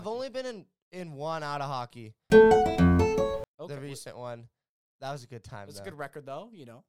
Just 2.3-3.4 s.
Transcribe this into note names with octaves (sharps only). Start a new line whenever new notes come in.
A3
F#5
E4
F2
A4
C#5